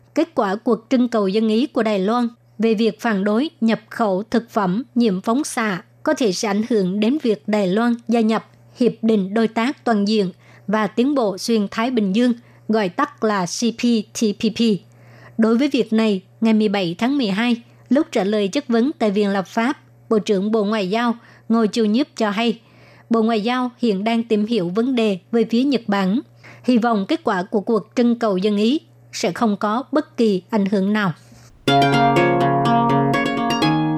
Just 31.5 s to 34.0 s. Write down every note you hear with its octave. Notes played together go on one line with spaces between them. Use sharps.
C#3 F5
G5
A#3 F5
F3 C#5
C#3
A#3
C#3
C#3 C#5
C#5
A#3
A#5
D#3 G#5